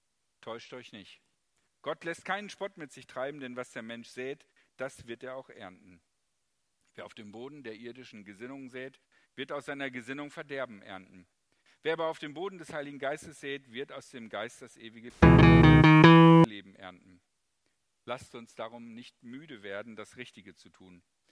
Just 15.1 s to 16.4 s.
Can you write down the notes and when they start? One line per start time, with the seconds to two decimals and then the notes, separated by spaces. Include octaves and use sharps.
15.22 C#2 B2 E3
15.39 D#3
15.43 E3
15.63 D#3
15.84 D#3
16.04 E3